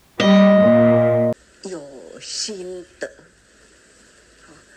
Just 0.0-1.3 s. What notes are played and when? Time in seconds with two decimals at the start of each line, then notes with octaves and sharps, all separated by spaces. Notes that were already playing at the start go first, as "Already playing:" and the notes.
0.20 G3 D#5
0.60 A#2